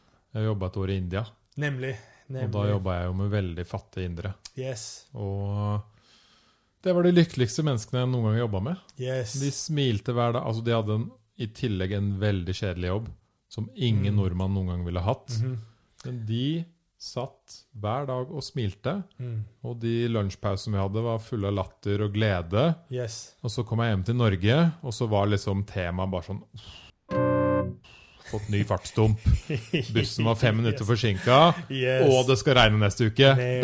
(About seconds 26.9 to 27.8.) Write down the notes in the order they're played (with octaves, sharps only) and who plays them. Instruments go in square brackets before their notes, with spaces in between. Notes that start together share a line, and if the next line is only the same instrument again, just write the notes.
[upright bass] F#2 B2 [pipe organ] D4 C5